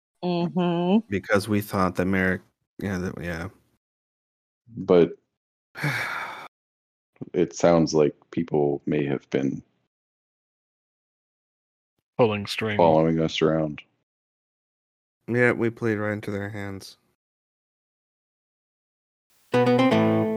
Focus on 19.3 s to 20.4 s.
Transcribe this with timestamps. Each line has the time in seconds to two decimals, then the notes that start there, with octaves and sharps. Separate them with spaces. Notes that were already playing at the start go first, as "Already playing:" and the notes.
19.54 B2 B3
19.66 B3
19.79 C4
19.91 A2 E3 A3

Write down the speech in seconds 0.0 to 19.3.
Mm-hmm. Because we thought that Merrick. Yeah. That, yeah. But it sounds like people may have been Pulling string. following us around. yeah. We played right into their hands.